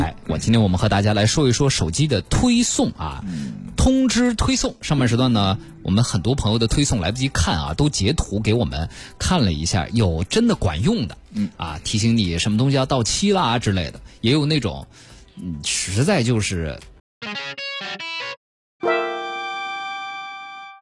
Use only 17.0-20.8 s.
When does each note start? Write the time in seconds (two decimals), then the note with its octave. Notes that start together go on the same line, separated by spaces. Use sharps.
17.23 G#3 A#3
17.35 C#4 G#4
17.59 C#5
17.81 G3 F#4
18.00 E4
18.20 B4 C#5
18.83 F4 A#4 E5 G5 D6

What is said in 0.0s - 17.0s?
哎，我今天我们和大家来说一说手机的推送啊，通知推送。上半时段呢，我们很多朋友的推送来不及看啊，都截图给我们看了一下，有真的管用的，嗯啊，提醒你什么东西要到期啦之类的，也有那种，嗯，实在就是